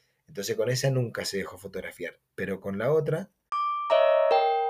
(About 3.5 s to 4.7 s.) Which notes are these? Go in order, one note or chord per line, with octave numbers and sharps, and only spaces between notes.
D6
C#5 D#5 E5 A#5
A#4 G5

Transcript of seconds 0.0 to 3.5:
Entonces con esa nunca se dejó fotografiar. Pero con la otra,